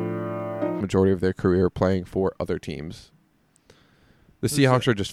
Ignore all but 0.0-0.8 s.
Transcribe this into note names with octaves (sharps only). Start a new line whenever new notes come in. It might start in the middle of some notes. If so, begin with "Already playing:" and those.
Already playing: A2 F3 D4 D5
F3 D#4 D#5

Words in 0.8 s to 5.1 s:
majority of their career playing for other teams. The Who's Seahawks that? are just